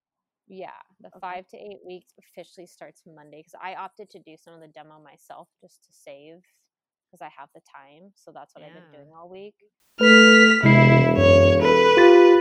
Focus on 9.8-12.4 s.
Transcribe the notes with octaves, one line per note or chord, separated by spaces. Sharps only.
A3 B4 F6 B6
E1 C3 G#3 E4 C7
F#2 C#5
A4 B4
F4 G4 A6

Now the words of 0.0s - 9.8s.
Yeah, the Okay. five to eight weeks officially starts Monday because I opted to do some of the demo myself just to save because I have the time. So that's what I've been doing all week.